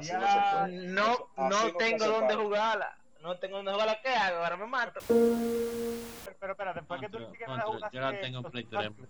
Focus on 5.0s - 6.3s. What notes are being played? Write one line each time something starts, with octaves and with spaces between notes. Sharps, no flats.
A#3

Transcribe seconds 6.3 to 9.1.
Pero, pero espera, después que tú siquiera contra- jugaste yo la tengo Play 3, Ultrason,